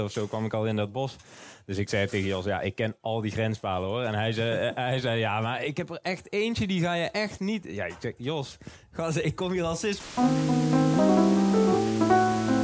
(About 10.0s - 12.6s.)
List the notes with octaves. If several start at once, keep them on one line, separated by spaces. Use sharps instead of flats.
B3
D#3 C4
B3
C4
C4
G3 D#4
F#4
E4
G4
A4
F#4
A2 G4
E4
F#4
C4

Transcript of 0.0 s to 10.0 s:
of zo, kwam ik al in dat bos. Dus ik zei tegen Jos, ja, ik ken al die grenspalen hoor. En hij zei, eh, hij zei ja, maar ik heb er echt eentje, die ga je echt niet... Ja, ik zeg, Jos, ik kom hier al sinds